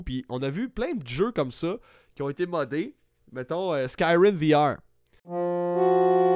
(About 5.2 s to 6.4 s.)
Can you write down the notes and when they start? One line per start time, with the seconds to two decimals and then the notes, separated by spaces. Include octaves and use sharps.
5.27 F3
5.75 F#4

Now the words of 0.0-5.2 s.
Puis on a vu plein de jeux comme ça qui ont été modés. Mettons euh, Skyrim VR.